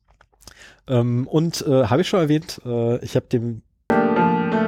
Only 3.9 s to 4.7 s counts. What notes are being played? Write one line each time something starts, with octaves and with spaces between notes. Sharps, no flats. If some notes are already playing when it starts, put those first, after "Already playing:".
Already playing: F3 A3 A#3 D4 G4
F3
A3